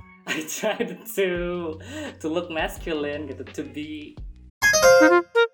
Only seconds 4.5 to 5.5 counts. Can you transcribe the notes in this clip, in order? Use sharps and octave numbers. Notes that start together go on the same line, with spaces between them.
G#5 C6
D#5
C5 F5
D#4
F4
A#4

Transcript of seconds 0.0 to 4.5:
I tried to to look masculine gitu to be